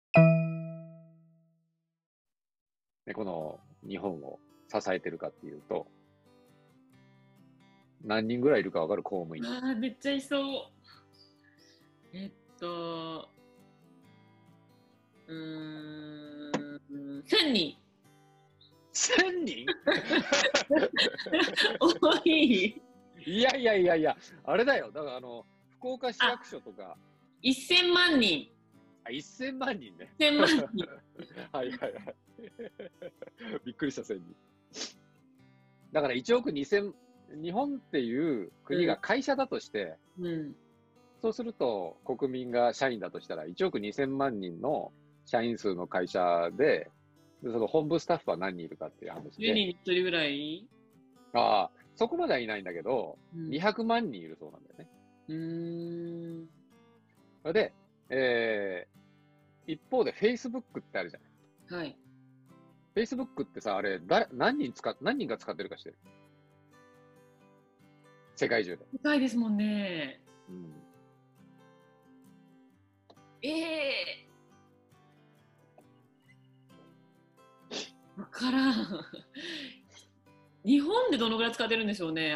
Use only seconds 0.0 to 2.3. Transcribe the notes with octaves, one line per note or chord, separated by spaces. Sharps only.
E3 E5 D#7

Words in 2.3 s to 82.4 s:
ね、この日本を支えてるかっていうと、何人ぐらいいるかわかる公務員。あーめっちゃいそう。えっと、うーん、1000人。1000人？多い。いやいやいやいや、あれだよ。だからあの、福岡市役所とか、1000万人。あ1000万人ね。1000万人。はいはいはい。びっくりした、1000人。だから1億2000、日本っていう国が会社だとして、うん。そうすると国民が社員だとしたら1億2000万人の 社員数の会社で、でその本部スタッフは何人いるかっていう話10人で、に1人ぐらい、ああ、そこまではいないんだけど、うん、200万人いるそうなんだよね。うーん。それで、えー、一方で Facebook ってあるじゃ ない。はい。Facebook ってさ、あれ、誰、何人使っ、何人が使ってるかしてる？世界中で。深いですもんね。うん、ええ日本でどのぐらい使ってるんでしょうね？